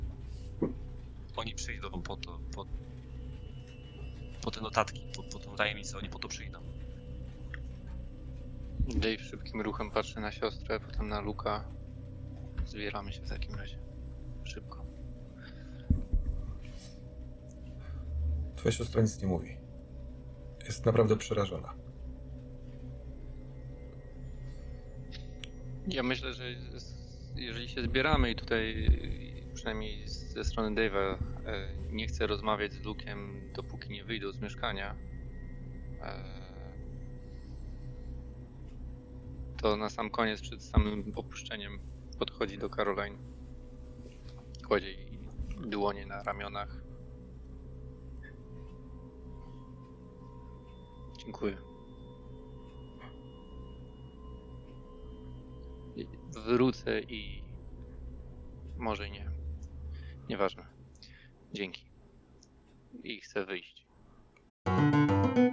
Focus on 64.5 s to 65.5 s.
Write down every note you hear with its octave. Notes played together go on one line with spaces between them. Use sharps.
F#2
D3
D3
G2
C4
B3